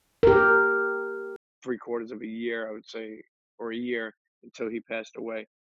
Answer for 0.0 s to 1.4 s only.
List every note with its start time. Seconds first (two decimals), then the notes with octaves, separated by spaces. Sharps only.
0.23 G4 A#4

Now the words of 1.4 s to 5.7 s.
three quarters of a year, I would say, or a year until he passed away.